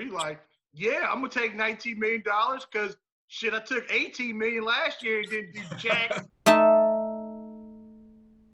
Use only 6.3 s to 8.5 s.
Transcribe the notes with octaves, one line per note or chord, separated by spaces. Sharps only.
A3 D#4 E5 A5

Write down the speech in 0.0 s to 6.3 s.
He's like, yeah, I'm gonna take 19 million dollars because shit, I took 18 million last year and didn't do jack